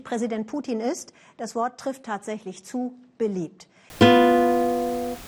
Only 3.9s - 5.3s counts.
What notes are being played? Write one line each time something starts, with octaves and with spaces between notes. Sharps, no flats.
B3 F4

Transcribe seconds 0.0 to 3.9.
Präsident Putin ist, das Wort trifft tatsächlich zu, beliebt.